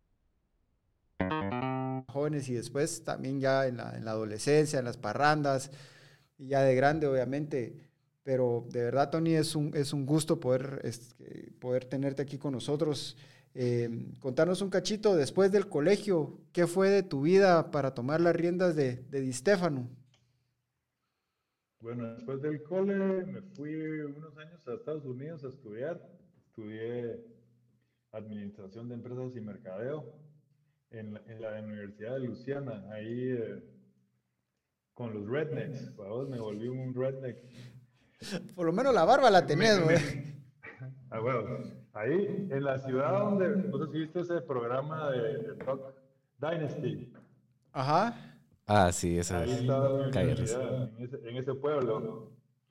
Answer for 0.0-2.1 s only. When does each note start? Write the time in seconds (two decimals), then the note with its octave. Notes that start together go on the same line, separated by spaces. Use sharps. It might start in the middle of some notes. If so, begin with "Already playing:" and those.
1.21 F#2
1.31 D#3
1.41 G2
1.52 B2
1.62 C3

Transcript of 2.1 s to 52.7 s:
jóvenes y después también ya en la, en la adolescencia, en las parrandas, y ya de grande, obviamente pero de verdad, Tony, es un, es un gusto poder, poder tenerte aquí con nosotros. Eh, contarnos un cachito después del colegio, ¿qué fue de tu vida para tomar las riendas de, de Di Stefano? Bueno, después del cole me fui unos años a Estados Unidos a estudiar. Estudié Administración de Empresas y Mercadeo en, la Universidad de Luciana, ahí eh, con los rednecks. me volví un redneck por lo menos la barba la tenés, güey. Ah, bueno, ahí en la ciudad donde, si viste ese programa de, Talk Dynasty. Ajá. Ah, sí, esa Ahí estaba en, ese, en ese pueblo.